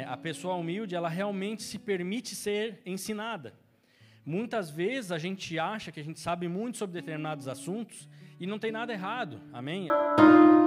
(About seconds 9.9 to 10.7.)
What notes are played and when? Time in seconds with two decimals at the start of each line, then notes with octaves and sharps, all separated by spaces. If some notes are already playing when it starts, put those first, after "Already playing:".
Already playing: D4 E4
10.18 D#4 F4